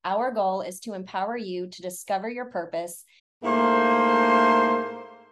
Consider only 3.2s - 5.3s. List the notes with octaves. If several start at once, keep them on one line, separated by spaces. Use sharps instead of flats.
G#2 A3 A#3 E4 C5 C6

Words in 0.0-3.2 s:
Our goal is to empower you to discover your purpose,